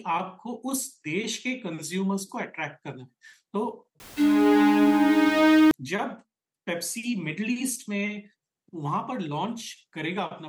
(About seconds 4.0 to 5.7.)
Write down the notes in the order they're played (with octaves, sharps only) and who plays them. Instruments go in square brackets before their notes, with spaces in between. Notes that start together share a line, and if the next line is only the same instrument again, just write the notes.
[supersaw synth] G#3 [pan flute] D4
[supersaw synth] D#4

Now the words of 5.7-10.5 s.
जब पेप्सी मिडल ईस्ट में वहाँ पर लॉन्च करेगा अपना